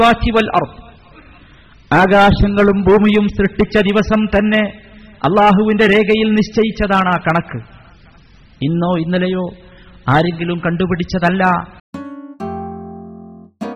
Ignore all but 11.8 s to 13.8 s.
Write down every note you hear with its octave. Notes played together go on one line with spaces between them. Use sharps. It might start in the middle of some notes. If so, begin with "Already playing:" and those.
C#4 D4
F2 A3 G4
A#3 B3 C#4 D#4 A#4 B4